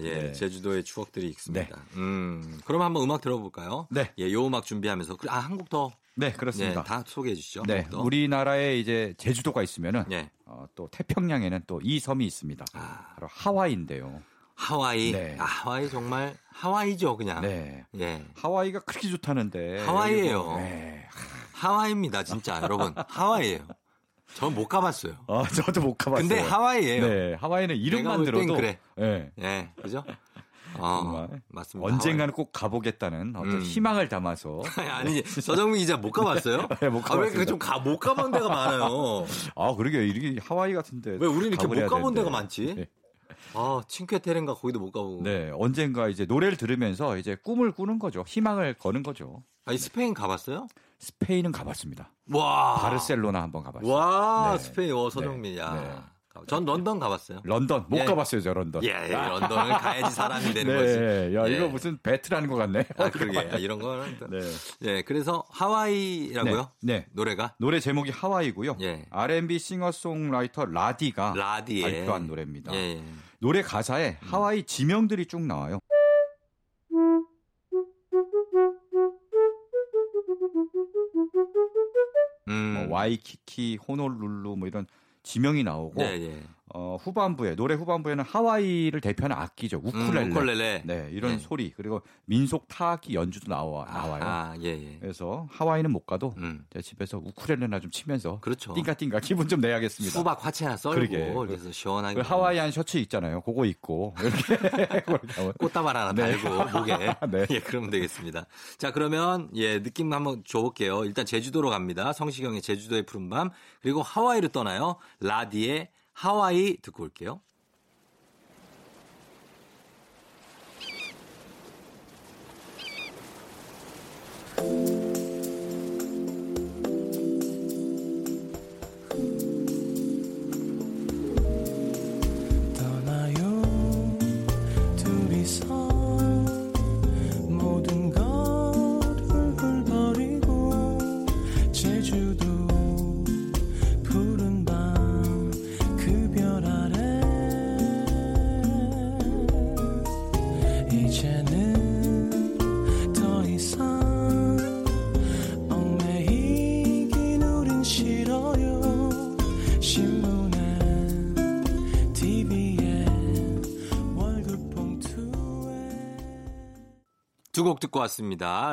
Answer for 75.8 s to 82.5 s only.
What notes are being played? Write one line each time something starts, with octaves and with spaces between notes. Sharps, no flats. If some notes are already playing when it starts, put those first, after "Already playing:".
D5
E4
F#4
F#4
G#4
F#4
F#4
A4
B4
A4
G#4
F#4
F#4
E4
F#4
G#4
E4
F#4
G#4
A4
B4
D5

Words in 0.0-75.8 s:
네. 예, 네. 제주도의 추억들이 있습니다. 음, 그럼 한번 음악 들어볼까요? 네. 예, 요 음악 준비하면서 그- 아한 곡 더. 네, 예, 그렇습니다. 다 소개해 주시죠. 네. 우리나라에 이제 제주도가 있으면은 예. 어, 또 태평양에는 또 이 섬이 있습니다. 아. 바로 하와이인데요. 하와이. 네. 아, 하와이 정말 하와이죠, 그냥. 네. 예. 하와이가 그렇게 좋다는데. 하와이예요. 네. 하와이입니다, 진짜 여러분. 하와이예요. 전 못 가봤어요. 아, 저도 못 가봤어요. 근데 하와이예요. 네, 하와이는 이름만 들어도 그래. 네. 예, 그죠? 어, 정말 맞습니다. 언젠가는 꼭 가보겠다는 어떤 음. 희망을 담아서. 아니, 서정민 기자 못 가봤어요? 네, 못 아, 왜 가봤습니다. 좀 가, 못 가본 데가 많아요? 아, 그러게 이렇게 하와이 같은데 왜 우리는 이렇게 못 가본 되는데. 데가 많지? 네. 아, 친퀘테렌가 거기도 못 가보고. 네, 언젠가 이제 노래를 들으면서 이제 꿈을 꾸는 거죠. 희망을 거는 거죠. 아니, 스페인 가봤어요? 스페인은 가봤습니다. 와. 바르셀로나 한번 가봤어요. 와, 네. 스페인, 어, 서정민, 네. 야. 네. 전 런던 가봤어요. 런던 못 예. 가봤어요, 저 런던. 예, 예, 런던은 가야지 사람이 되는 네, 거지. 야 예. 이거 무슨 배틀하는 것 같네. 아, 그러게. 아, 이런 거는. 또. 네. 예, 그래서 하와이라고요? 네, 네. 노래가? 노래 제목이 하와이고요. 예. R&B 싱어송라이터 라디가 라디에. 발표한 노래입니다. 예, 예. 노래 가사에 하와이 지명들이 쭉 나와요.